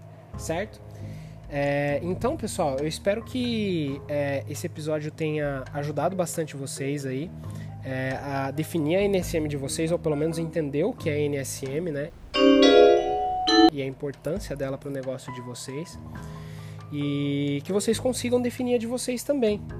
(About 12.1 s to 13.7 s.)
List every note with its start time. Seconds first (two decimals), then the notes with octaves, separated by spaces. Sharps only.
12.34 C#4 D#4 G4 C5 D5 C#6
12.62 F4 G#4 B4 D5 D#5 F5
12.97 F#5
13.47 D#4 E4 A4 F#5 A5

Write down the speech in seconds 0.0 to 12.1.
certo? É, então, pessoal, eu espero que é, esse episódio tenha ajudado bastante vocês aí é, a definir a NSM de vocês, ou pelo menos entender o que é a NSM, né?